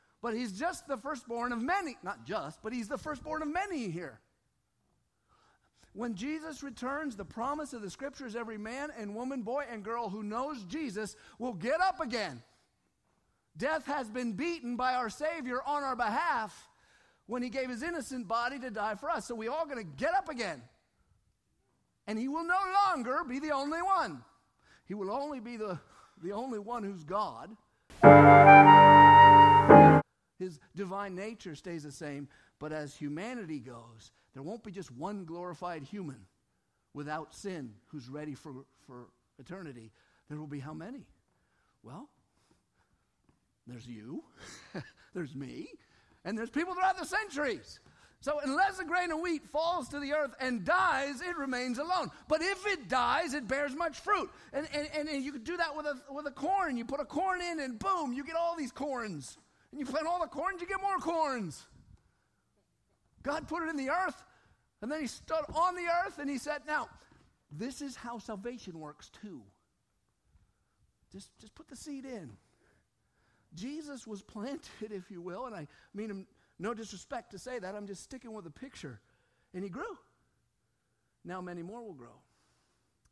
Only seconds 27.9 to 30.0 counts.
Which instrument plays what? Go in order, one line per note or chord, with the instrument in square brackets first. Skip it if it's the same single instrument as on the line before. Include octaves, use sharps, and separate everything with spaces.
[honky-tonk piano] G2 D3 G3 D4 G#4 [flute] F5
[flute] F5
G5
A#5
[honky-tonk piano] F2 D#3 G#3 D4 G#4 [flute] G#5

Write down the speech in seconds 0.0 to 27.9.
But he's just the firstborn of many. Not just, but he's the firstborn of many here. When Jesus returns, the promise of the scriptures every man and woman, boy and girl who knows Jesus will get up again. Death has been beaten by our Savior on our behalf when he gave his innocent body to die for us. So we all going to get up again and he will no longer be the only one. He will only be the, the only one who's God.